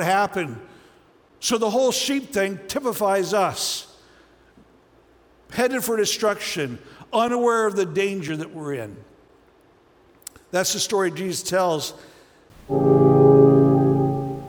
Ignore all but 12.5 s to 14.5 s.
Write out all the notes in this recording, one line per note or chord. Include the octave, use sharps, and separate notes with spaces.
A1 C#3 G4 G#4